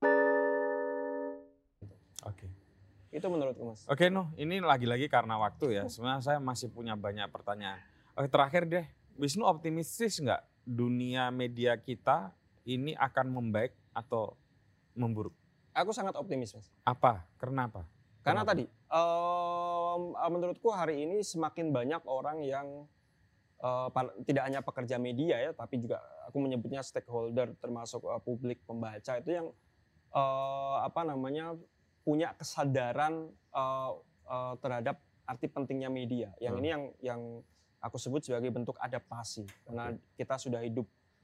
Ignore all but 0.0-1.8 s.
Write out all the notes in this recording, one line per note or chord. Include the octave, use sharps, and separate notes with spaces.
C#4 G#4 B4 D5 A#5 A6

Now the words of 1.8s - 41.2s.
gitu. Oke. Itu menurutku, Mas. Oke, Nuh, ini lagi-lagi karena waktu ya. Sebenarnya saya masih punya banyak pertanyaan. Oke, terakhir deh. Wisnu optimistis nggak dunia media kita ini akan membaik atau memburuk? Aku sangat optimis, Mas. Apa? Kenapa? Karena Kenapa? tadi eh, menurutku hari ini semakin banyak orang yang par- tidak hanya pekerja media ya, tapi juga aku menyebutnya stakeholder termasuk eh, publik pembaca itu yang eh, apa namanya punya kesadaran eh, eh, terhadap arti pentingnya media. Yang Hmm. ini yang yang aku sebut sebagai bentuk adaptasi karena kita sudah hidup